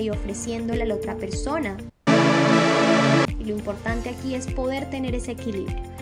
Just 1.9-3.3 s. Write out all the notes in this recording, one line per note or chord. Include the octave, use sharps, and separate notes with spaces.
C#3 E3 A3 C#4 E4 D5
E5